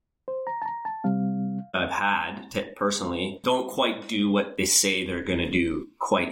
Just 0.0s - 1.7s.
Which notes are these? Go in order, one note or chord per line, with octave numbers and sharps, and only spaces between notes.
C5
A#5
A5
A#5
A5
C3 G3 C4 F5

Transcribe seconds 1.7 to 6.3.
I've had t- personally don't quite do what they say they're going to do quite